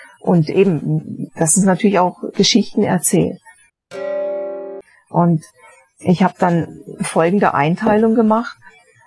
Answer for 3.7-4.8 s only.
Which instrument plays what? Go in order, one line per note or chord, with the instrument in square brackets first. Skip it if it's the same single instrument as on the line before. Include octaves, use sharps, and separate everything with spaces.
[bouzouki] F3 G3 C#4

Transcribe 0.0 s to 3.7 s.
Und eben, das ist natürlich auch Geschichten erzählt.